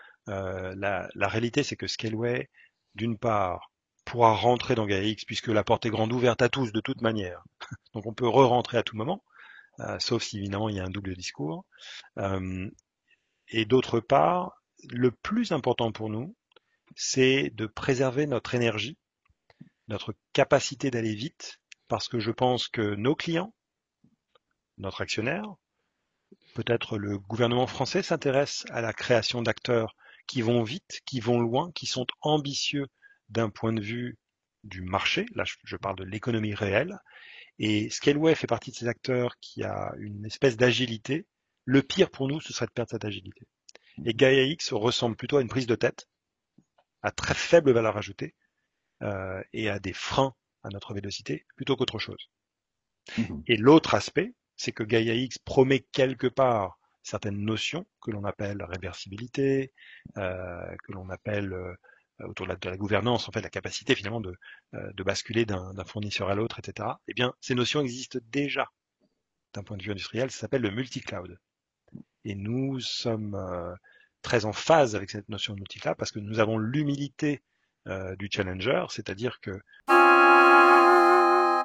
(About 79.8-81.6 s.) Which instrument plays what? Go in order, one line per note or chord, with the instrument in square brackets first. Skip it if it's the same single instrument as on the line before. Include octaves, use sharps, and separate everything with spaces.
[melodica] C4 D#5 G#5 [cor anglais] C#4 [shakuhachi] F4